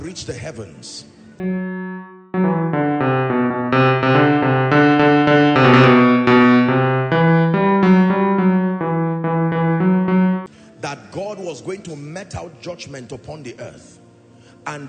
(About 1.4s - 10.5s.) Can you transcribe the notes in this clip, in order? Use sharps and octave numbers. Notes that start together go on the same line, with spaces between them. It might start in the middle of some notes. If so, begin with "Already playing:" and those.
Already playing: F#3
F#3
E3
D3
C3
B2
B2
C3
C3
D3
C3
D3
D3
D3
C3
B2
C3
B2
B2
C3
E3
G3
F#3
G3
F#3
E3
E3
E3
F#3
F#3